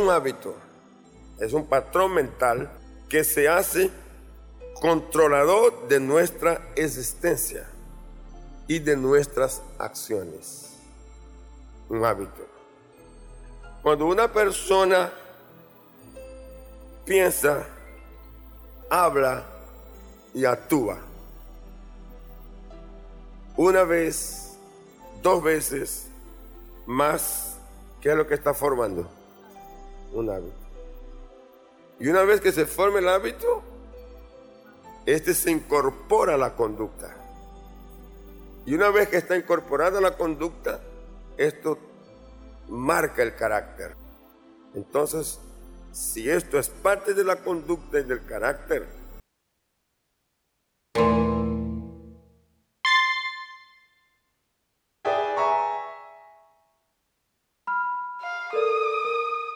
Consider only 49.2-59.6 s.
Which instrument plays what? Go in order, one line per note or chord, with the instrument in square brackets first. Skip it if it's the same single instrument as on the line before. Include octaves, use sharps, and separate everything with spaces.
[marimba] D#2 A3 C6 [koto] A#2 E3
[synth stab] C6 A6 C7
[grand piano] G#4 B4 D5 E5 G5 G#5
E5 G#5 A#5 C#6
[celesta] B5 F6
[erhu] F5
[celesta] A4 A#4 D5 [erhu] D#6
[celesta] A#4